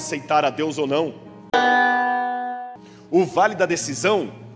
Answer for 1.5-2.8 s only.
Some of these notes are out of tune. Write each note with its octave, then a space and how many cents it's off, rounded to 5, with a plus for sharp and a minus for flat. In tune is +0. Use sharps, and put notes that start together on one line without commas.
B3 +0 G4 +15